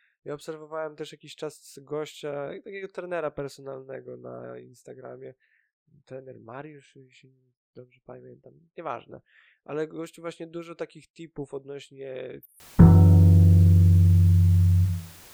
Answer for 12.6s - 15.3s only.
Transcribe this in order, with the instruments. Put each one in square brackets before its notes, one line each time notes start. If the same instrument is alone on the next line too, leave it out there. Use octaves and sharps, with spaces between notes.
[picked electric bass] F#2 E3 F#3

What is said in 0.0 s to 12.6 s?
Ja obserwowałem też jakiś czas gościa, takiego trenera personalnego na Instagramie, trener Mariusz, jeśli dobrze pamiętam, nieważne, ale gościu właśnie dużo takich tipów odnośnie